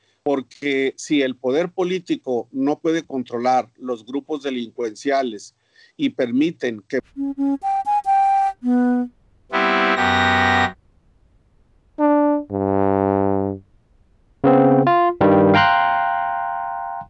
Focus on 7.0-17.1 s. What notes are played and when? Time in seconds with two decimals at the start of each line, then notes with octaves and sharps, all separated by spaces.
7.17 C#4
7.37 C#4
7.63 G5
7.86 G#5
8.06 G5
8.63 B3
9.52 G3 B3 C4 E4
9.96 F#2 B3 G4 A#6
11.99 D4
12.51 G2
14.44 C#3 B3 C4
14.87 F4
15.21 G2 D#3 G3
15.54 F5 G5 A#5 C6 F#6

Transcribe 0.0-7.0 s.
porque si el poder político no puede controlar los grupos delincuenciales y permiten que